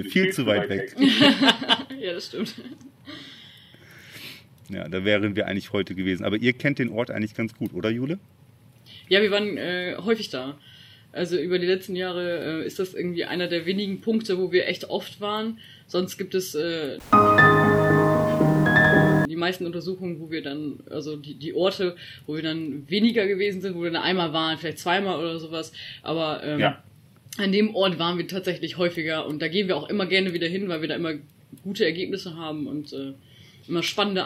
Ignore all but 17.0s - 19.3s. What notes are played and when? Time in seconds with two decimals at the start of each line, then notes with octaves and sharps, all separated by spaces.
17.13 G#2 D#6
17.38 D#3 G#3 A6
17.64 G#2
17.90 D#3 G#3
18.15 D#2
18.40 D#3 G3
18.66 D#2 G#6
18.76 A6
18.84 G#6
18.93 D#3 G3